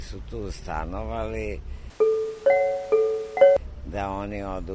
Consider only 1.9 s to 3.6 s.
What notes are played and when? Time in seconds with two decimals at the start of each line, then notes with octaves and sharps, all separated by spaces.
2.00 A4
2.46 C#5 F#5
2.92 A4
3.37 C#5 F#5